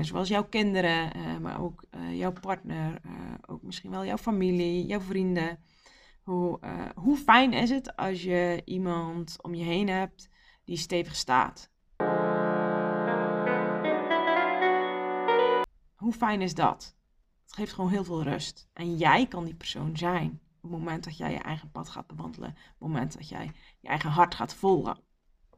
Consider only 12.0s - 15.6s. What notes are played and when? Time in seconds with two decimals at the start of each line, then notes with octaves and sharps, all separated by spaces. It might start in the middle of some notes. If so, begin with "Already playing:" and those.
Already playing: D3 F3 G#3
13.07 A#3
13.46 B3
13.84 F#3 B3 D4 D#4
14.10 E4
14.27 E4
14.36 F4
14.62 F#4
15.28 A#4
15.39 B4